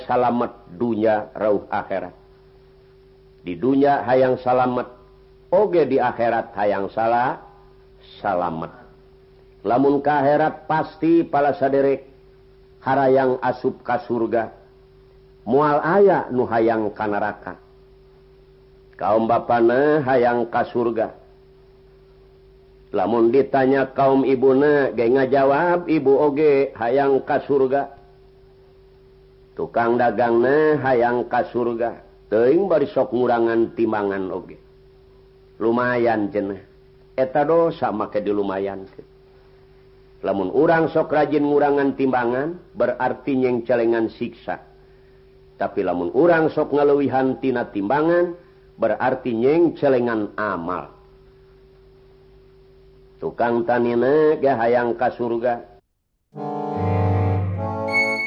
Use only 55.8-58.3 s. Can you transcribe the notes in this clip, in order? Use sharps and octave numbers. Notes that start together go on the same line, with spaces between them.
D3 D#3 G#3
G2 A#2 F3
A2 A3 C#4
C#7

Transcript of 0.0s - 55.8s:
salamet dunya rauh akhirat. Di dunia hayang salamet Oge di akhirat hayang salah salamet lamun kaherat pasti pala saderek harayang asup ka surga. Mual aya nu hayang kanaraka kaum bapana hayang ka surga. Lamun ditanya kaum ibuna ge ngajawab ibu oge hayang ka surga. Tukang dagangna hayang ka surga. Teuing bari sok ngurangan timbangan oge lumayan jenah eta dosa make di lumayan lamun urang sok rajin ngurangan timbangan berarti nyeng celengan siksa. Tapi lamun urang sok ngaluwihan tina timbangan berarti nyeng celengan amal. Tukang tanina ga hayang ka surga